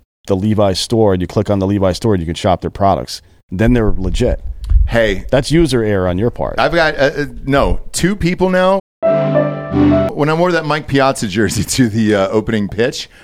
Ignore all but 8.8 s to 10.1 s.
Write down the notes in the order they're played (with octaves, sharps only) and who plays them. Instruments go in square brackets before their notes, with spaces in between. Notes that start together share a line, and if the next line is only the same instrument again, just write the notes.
[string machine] D3 G3 C4 [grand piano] E5
[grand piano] D5
[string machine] E2 C3 G3 D4 F#4
[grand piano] E5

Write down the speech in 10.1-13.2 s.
When I wore that Mike Piazza jersey to the uh, opening pitch,